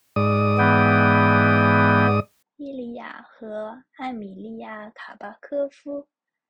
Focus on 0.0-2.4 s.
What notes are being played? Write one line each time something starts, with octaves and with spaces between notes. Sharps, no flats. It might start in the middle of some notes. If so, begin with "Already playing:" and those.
G#2 D5 D#6
E3 B3 G5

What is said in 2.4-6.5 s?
伊利亚和艾米莉亚·卡巴科夫